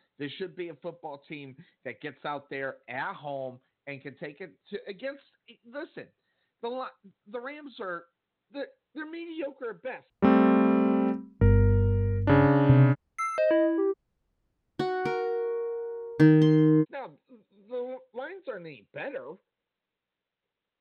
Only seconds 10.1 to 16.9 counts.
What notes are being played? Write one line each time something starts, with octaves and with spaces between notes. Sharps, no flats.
G3 A3 C4
G1 A#4
C#3 D4
C3
E6 C7
C5 D#5
E4
G4
F#4
A#4
D#3
C6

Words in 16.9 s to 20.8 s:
Now the Lions aren't any better,